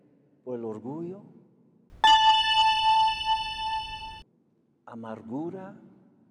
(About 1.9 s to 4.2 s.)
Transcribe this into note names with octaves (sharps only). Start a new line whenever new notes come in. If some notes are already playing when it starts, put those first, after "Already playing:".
A5 F#7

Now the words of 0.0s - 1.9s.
por el orgullo,